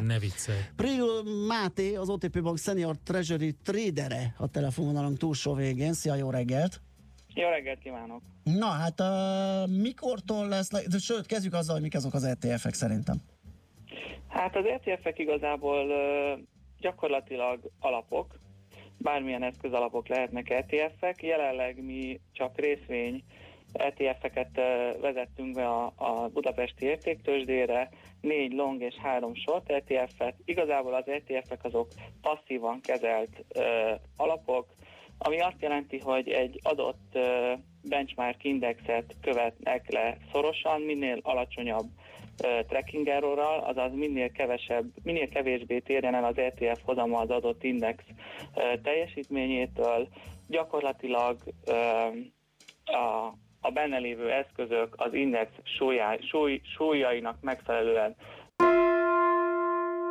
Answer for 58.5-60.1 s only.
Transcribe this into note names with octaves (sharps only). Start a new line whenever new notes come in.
F4 E5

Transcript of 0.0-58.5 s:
Ne viccelj. Priul Máté, az OTP Bank Senior Treasury tradere a telefonvonalunk túlsó végén. Szia, jó reggelt! Jó reggelt kívánok! Na hát, uh, mikortól lesz, le, sőt, kezdjük azzal, hogy mik azok az ETF-ek szerintem. Hát az ETF-ek igazából gyakorlatilag alapok, bármilyen eszköz alapok lehetnek ETF-ek. Jelenleg mi csak részvény ETF-eket vezettünk be a, a budapesti értéktősdére, négy long és három short ETF-et. Igazából az ETF-ek azok passzívan kezelt ö, alapok, ami azt jelenti, hogy egy adott ö, benchmark indexet követnek le szorosan, minél alacsonyabb tracking errorral, azaz minél kevesebb, minél kevésbé térjen el az ETF hozama az adott index teljesítményétől. Gyakorlatilag a, a benne lévő eszközök az index súlyá, súly, súlyainak megfelelően